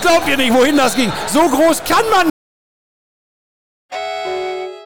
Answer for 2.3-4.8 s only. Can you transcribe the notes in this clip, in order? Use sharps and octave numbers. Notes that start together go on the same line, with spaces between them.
G#4 E5 F#5
F#4 D5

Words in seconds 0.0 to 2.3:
glaubt ihr nicht, wohin das ging. So groß kann man